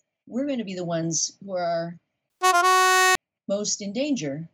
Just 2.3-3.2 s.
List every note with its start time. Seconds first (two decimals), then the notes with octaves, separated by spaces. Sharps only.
2.43 F#4
2.53 F4
2.63 F#4